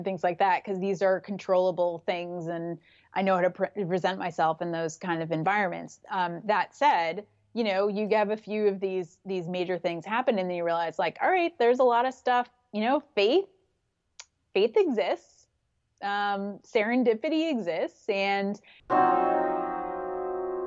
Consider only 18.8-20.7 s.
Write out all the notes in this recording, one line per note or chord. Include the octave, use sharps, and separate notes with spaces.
F3 F#3 C4 D#4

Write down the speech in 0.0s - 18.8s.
things like that because these are controllable things and I know how to pre- present myself in those kind of environments. Um, that said, you know, you have a few of these these major things happen and then you realize like, all right, there's a lot of stuff. You know, faith faith exists, um, serendipity exists, and